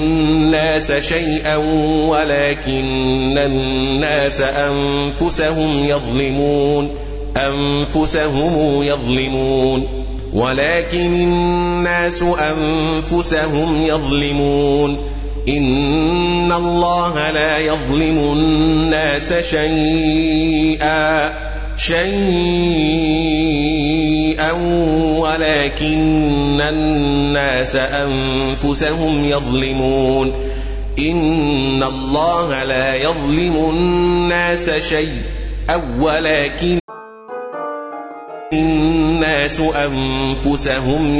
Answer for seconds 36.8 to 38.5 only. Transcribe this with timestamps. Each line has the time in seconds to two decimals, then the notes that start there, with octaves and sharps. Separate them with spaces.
36.88 A3 D#6
37.28 B3 G#4 B4
37.52 D4 A#4 D5 F5
37.91 D#4 F5 G#5
38.11 D#6
38.28 A4 D#5 F5